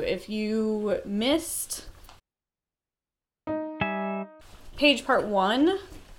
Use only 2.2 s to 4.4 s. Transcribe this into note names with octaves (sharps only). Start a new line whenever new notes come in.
D#4
G3 E5 G#5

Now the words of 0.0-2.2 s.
If you missed